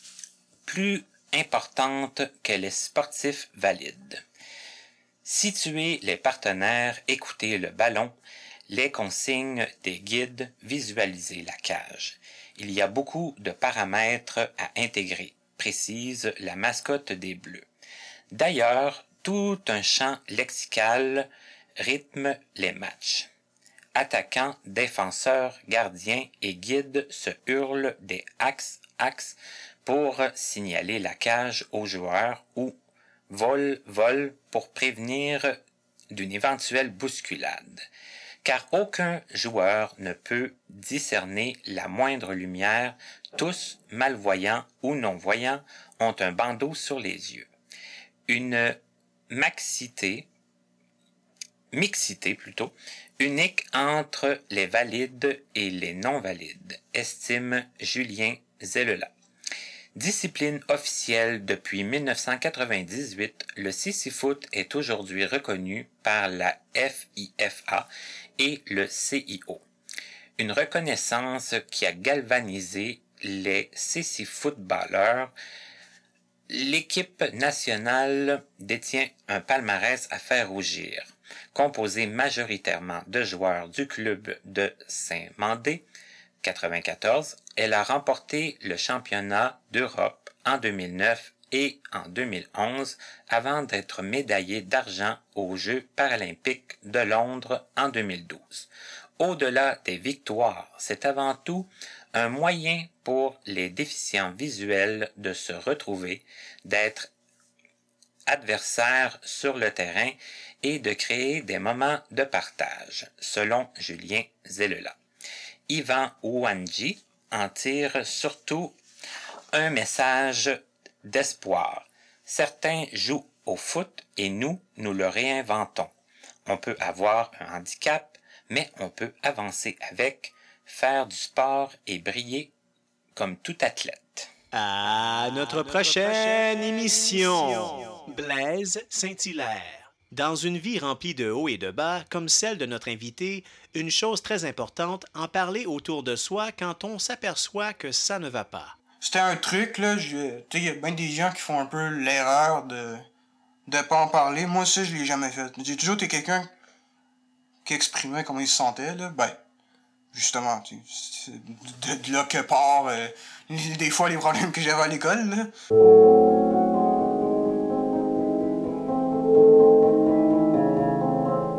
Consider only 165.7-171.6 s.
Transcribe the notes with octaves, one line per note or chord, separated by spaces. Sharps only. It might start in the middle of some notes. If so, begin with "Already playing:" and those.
Already playing: A2
F#3
C4
C#4
F#4
G#3
D#3
G#3
G#3
C4
D#4
E3
E3
E3
C4
A3
D#3
C4
D#3
E3
E3
C#3
C#3
C4
C4